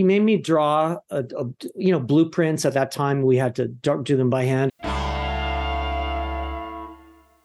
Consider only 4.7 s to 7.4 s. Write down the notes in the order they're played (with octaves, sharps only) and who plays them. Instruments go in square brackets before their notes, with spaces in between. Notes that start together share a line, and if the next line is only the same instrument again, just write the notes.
[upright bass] C#2 G3 [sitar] G2 F#3 [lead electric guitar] E4 A4 [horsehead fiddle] F5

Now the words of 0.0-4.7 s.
made me draw a, a you know blueprints. At that time we had to do them by hand